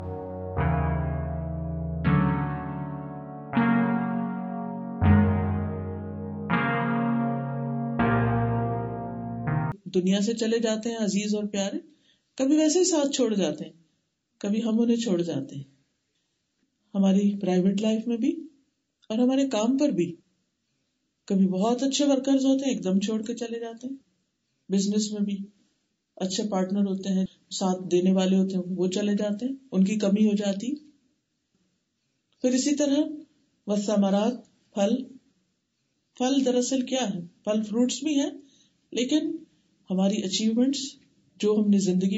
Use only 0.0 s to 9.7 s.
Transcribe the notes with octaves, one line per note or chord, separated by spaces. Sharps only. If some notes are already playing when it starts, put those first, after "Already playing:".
Already playing: F#2 D#3 F#3
D#2 C#3 E3
D3 F#3 A3 C#4
C#3 F#3 A#3
F#2 D#3 G#3
C#3 F3 A#3
C2 A#2 F3 A#3
C3 D#3